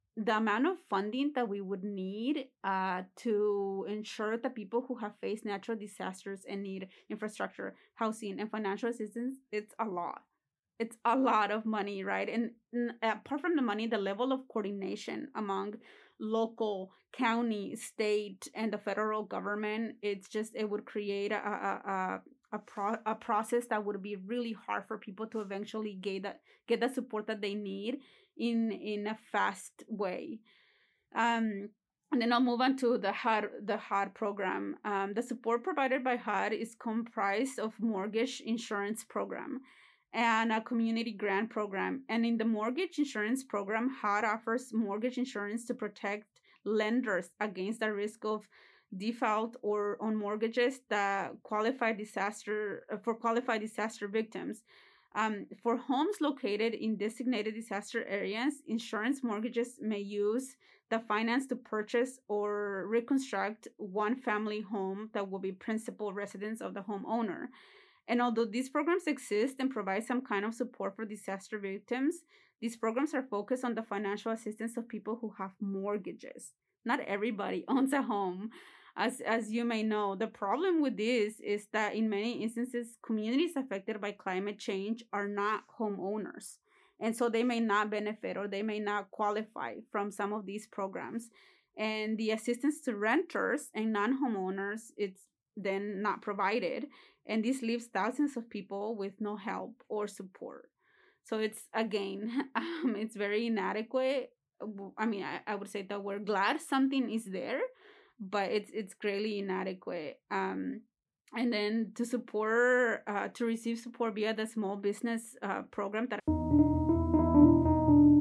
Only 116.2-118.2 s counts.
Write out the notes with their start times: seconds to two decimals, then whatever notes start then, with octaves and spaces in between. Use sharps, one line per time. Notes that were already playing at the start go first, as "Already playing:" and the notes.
116.28 E2 D#4
116.50 B2 D4
116.59 D#4
116.73 E2
116.89 E4
116.96 E2
117.14 D#4
117.19 E2 E4
117.35 D4
117.42 B2 D#4
117.65 E2 D#4
117.87 B2 D4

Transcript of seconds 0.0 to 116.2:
the amount of funding that we would need uh, to ensure that people who have faced natural disasters and need infrastructure, housing, and financial assistance, it's a lot it's a lot of money, right? And, apart from the money, the level of coordination among local, county, state, and the federal government, it's just it would create a a a, a, pro, a process that would be really hard for people to eventually get that get the support that they need in in a fast way. Um, and then I'll move on to the HUD, the HUD program. Um, the support provided by HUD is comprised of mortgage insurance program and a community grant program. And in the mortgage insurance program, HUD offers mortgage insurance to protect lenders against the risk of default or on mortgages that qualify disaster for qualified disaster victims. Um, for homes located in designated disaster areas, insurance mortgages may use the finance to purchase or reconstruct one family home that will be principal residence of the homeowner. And although these programs exist and provide some kind of support for disaster victims, these programs are focused on the financial assistance of people who have mortgages. Not everybody owns a home. As, as you may know, the problem with this is that in many instances, communities affected by climate change are not homeowners. And so they may not benefit or they may not qualify from some of these programs. And the assistance to renters and non homeowners, it's then not provided. And this leaves thousands of people with no help or support. So it's again um, it's very inadequate. I mean I, I would say that we're glad something is there but it's it's greatly inadequate. Um and then to support uh, to receive support via the small business uh, program that